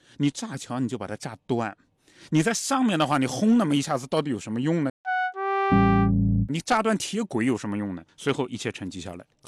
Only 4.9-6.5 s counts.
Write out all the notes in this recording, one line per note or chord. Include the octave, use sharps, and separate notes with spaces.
F#5
G4
A1 G3 C#4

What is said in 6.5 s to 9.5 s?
你炸断铁轨有什么用呢？随后一切沉寂下来，